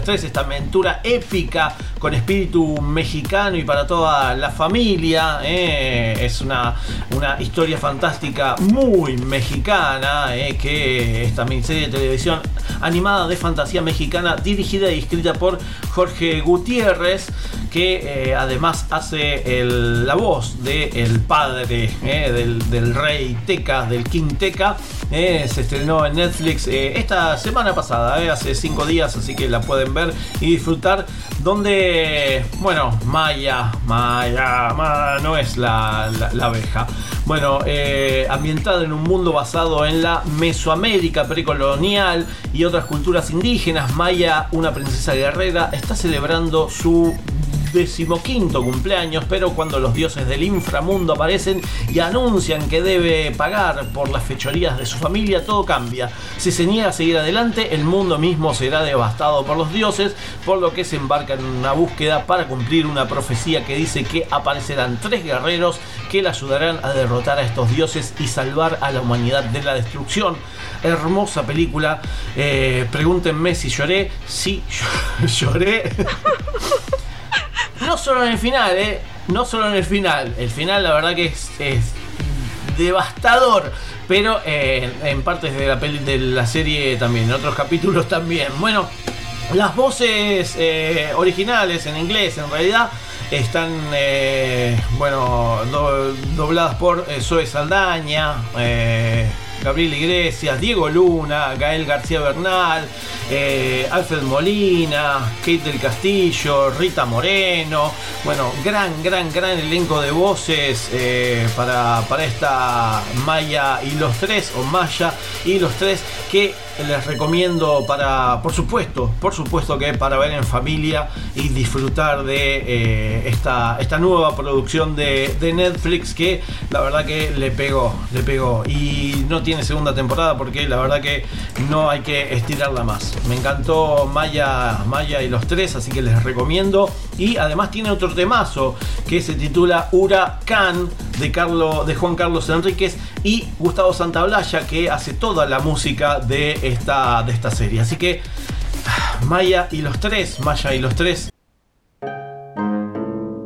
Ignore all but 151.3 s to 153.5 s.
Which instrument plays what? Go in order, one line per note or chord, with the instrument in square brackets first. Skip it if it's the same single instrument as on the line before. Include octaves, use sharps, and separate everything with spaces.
[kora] C#3 G5
[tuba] G#2 [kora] D#4 C5
[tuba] C#2 [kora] A2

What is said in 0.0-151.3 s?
tres, esta aventura épica con espíritu mexicano y para toda la familia. eh. Es una, una historia fantástica muy mexicana, que es también serie de televisión animada de fantasía mexicana dirigida y escrita por Jorge Gutiérrez, que eh, además hace la voz del padre eh, del, rey Teca, del King Teca. eh, se estrenó en Netflix eh, esta semana pasada, eh, hace cinco días, así que la pueden ver y disfrutar. Donde, bueno, Maya, Maya, Maya no es la, la- abeja. Bueno, eh, ambientada en un mundo basado en la Mesoamérica precolonial y otras culturas indígenas, Maya, una princesa guerrera, está celebrando su decimoquinto cumpleaños, pero cuando los dioses del inframundo aparecen y anuncian que debe pagar por las fechorías de su familia, todo cambia. Si se niega a seguir adelante, el mundo mismo será devastado por los dioses, por lo que se embarca en una búsqueda para cumplir una profecía que dice que aparecerán tres guerreros que le ayudarán a derrotar a estos dioses y salvar a la humanidad de la destrucción. Hermosa película. Eh, pregúntenme si lloré. Sí, lloré. No solo en el final, ¿eh? No solo en el final. El final, la verdad que es, es devastador. Pero eh, en, partes de la, peli, de la serie también, en otros capítulos también. Bueno, las voces eh, originales en inglés, en realidad, están, eh, bueno, do- dobladas por Zoe Saldaña. Gabriel Iglesias, Diego Luna, Gael García Bernal, eh, Alfred Molina, Kate del Castillo, Rita Moreno. Bueno, gran, gran, gran elenco de voces eh, para, para esta Maya y los tres, o Maya y los tres, que les recomiendo para, por supuesto, por supuesto que para ver en familia y disfrutar de eh, esta, esta nueva producción de, de Netflix que la verdad que le pegó, le pegó y no tiene segunda temporada porque la verdad que no hay que estirarla más. Me encantó Maya, Maya y los tres, así que les recomiendo y además tiene otro temazo que se titula Huracán de, Carlos, de Juan Carlos Enríquez y Gustavo Santaolalla que hace toda la música de esta, de esta serie. Así que Maya y los tres, Maya y los tres